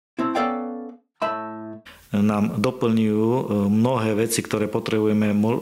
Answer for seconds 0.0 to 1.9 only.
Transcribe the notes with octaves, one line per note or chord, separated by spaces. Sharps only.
A3 C4 E4
B3 C#4 A4 D5 F5 G5
A2 A3 E5 B5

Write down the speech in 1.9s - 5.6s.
nám doplňujú e, mnohé veci, ktoré potrebujeme